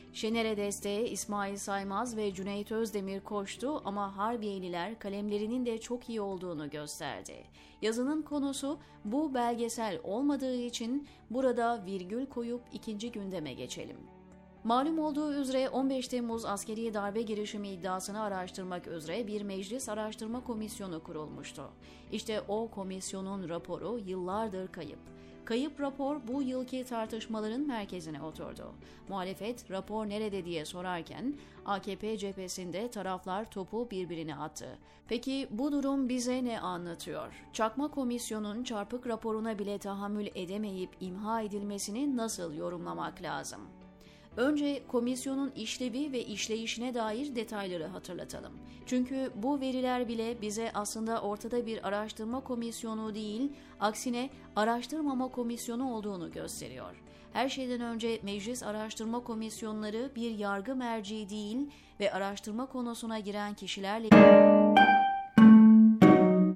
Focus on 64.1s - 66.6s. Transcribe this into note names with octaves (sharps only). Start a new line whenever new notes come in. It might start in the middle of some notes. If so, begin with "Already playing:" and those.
G#3 A#3 D4 D#4
G5
A3
F#3 D#4